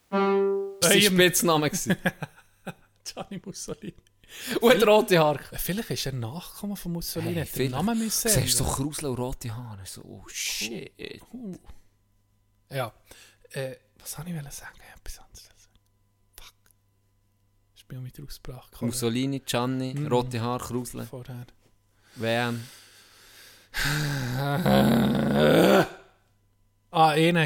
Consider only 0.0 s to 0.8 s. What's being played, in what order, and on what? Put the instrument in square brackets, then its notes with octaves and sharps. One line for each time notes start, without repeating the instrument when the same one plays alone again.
[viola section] G3